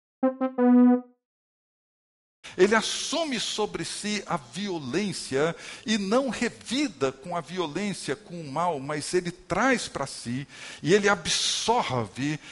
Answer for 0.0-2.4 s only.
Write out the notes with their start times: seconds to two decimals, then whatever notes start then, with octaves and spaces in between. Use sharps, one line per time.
0.23 C4
0.41 C4
0.58 B3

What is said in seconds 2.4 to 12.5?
ele assume sobre si a violência e não revida com a violência, com o mal, mas ele traz para si e ele absorve